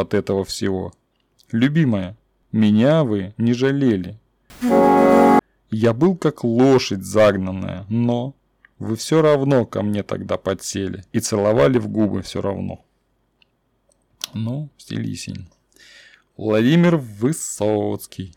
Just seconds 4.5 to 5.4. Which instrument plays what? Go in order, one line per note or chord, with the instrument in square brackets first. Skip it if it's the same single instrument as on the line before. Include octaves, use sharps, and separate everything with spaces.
[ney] B3
[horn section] G#2 D#3 F#3 C#4 G#4 [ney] A#3
[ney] A#3
A#3
A#3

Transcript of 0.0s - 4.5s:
от этого всего. Любимая, меня вы не жалели.